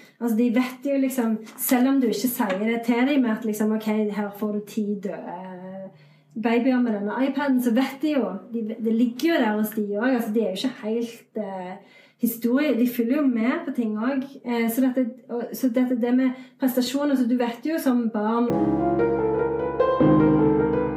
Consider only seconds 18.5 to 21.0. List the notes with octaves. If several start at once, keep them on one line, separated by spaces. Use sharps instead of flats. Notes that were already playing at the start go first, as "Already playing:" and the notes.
Already playing: C#2 C#3 E3
D#4
F4
A#4
A4
B4
A#4
B4
C5
C#2 C3 D#3 C5
A#4
A4
A#4
B4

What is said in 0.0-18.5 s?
Altså, de vet jo liksom Selv om du ikke sier det til dem med at liksom Ok, her får du ti døde babyer med denne iPaden, så vet de jo de, Det ligger jo der hos de òg. Altså, de er jo ikke helt eh, historie. De følger jo med på ting òg. Eh, så dette, og- så dette det med prestasjoner så Du vet jo som barn